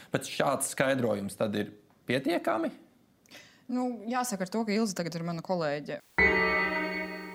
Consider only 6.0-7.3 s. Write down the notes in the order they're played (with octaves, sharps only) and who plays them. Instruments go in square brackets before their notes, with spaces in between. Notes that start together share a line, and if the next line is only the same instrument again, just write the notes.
[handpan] F#3 G4 A4 [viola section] D#4 [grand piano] B6 [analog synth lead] C#7